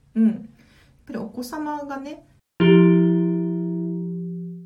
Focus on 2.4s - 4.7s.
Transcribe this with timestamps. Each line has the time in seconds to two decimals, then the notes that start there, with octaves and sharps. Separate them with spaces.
2.60 F3 E4 G4